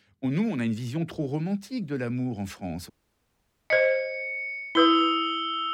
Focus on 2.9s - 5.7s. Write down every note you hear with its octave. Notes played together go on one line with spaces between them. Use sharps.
C5 D#5 C#7
E4 B4 D#6 E6 G7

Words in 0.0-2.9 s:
nous, on a une vision trop romantique de l'amour en France.